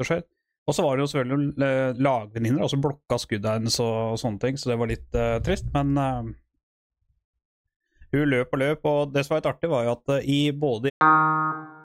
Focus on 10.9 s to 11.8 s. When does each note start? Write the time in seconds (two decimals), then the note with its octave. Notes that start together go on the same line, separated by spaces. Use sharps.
11.01 D#3